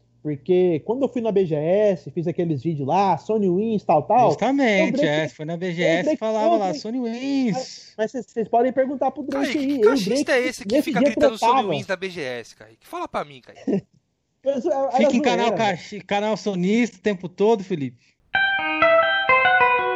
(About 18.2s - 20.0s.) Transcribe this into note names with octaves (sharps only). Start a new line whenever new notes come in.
G5
D#4
E5
G5
C5
F#5
B4
F#4